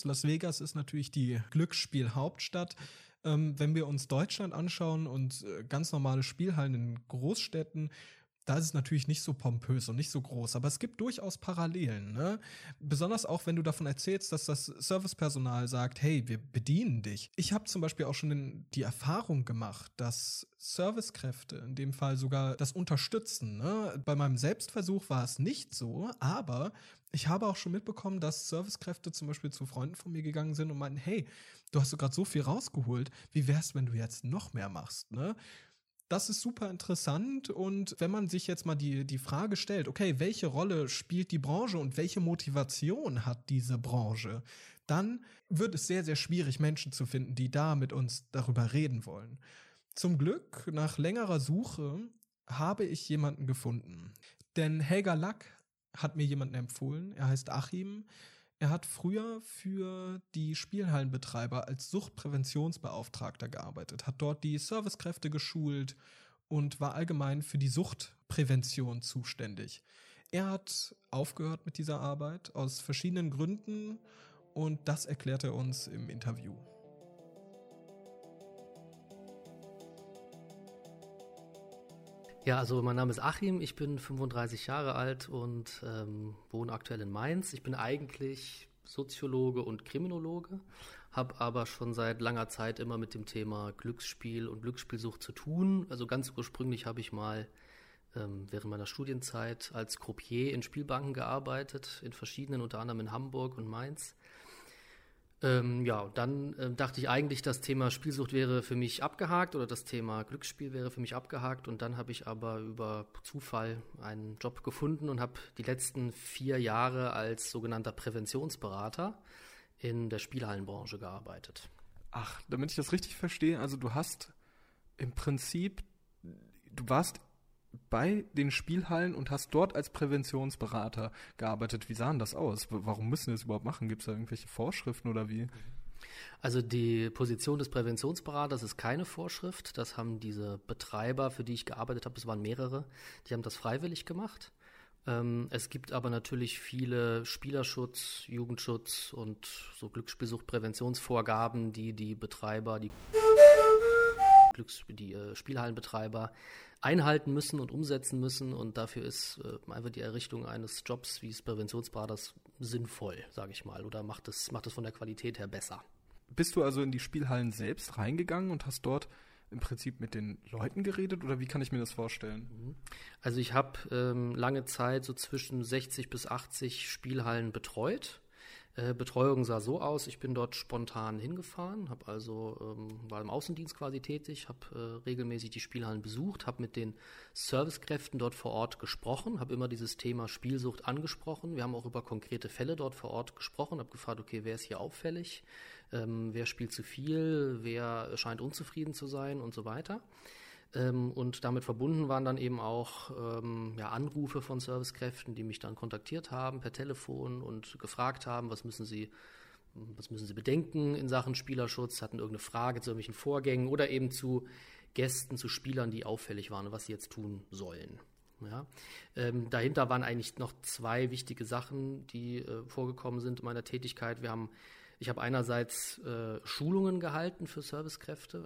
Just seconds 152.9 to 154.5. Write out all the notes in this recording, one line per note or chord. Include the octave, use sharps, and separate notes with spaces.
A4
D5
A4
A#4
G5